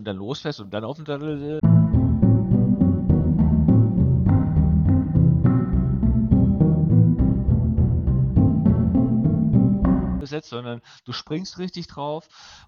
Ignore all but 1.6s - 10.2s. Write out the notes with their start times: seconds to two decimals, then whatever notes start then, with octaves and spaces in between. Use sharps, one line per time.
1.63 A2 E3 A3
1.93 E2 B2 A3 C4
2.22 A2 F#3 C4
2.51 B2 G3 B3
2.80 F#2 F#3 C4
3.09 E2 D#3 F#3 B3
3.39 D#2 D#3 F#3 A3
3.68 A2 F#3 C4
3.97 E2 C3 F#3
4.26 G2 D#3 F#3 C4
4.56 D#2 D#3 G3
4.85 F#2 D#3 A3 C4
5.15 E2 C3 E3
5.44 B2 F#3 A3 C4
5.73 C2 C3 F#3
6.03 C2 B2 A3
6.31 E2 B2 G3 C4
6.60 E2 D#3 F#3
6.90 A2 E3 B3
7.19 C2 B2 G3 C4
7.48 E2 B2 A3
7.78 E2 B2 F#3
8.07 C2 C3 F#3
8.36 G2 D#3 A3 C4
8.65 E2 B2 F#3 A3
8.95 B2 A3 C4
9.24 G2 D#3 A3
9.53 B2 G3 C4
9.82 C2 C3 F#3 C4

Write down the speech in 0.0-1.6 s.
dann losfährst und dann auf den Sattel